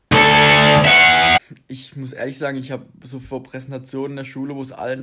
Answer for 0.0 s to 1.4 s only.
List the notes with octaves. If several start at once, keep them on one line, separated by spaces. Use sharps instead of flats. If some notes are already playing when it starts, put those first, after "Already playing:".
D2 A4
E5 F#5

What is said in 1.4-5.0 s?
ich muss ehrlich sagen, ich habe so vor Präsentationen in der Schule, wo es allen